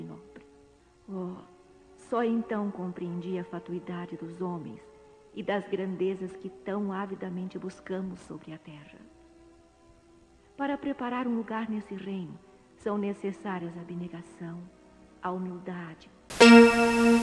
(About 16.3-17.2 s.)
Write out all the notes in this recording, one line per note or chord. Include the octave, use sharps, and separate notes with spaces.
A#3 A#4 E7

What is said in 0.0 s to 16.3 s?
nobre. Oh, só então compreendi a fatuidade dos homens e das grandezas que tão avidamente buscamos sobre a terra. Para preparar um lugar nesse reino, são necessárias a abnegação, a humildade,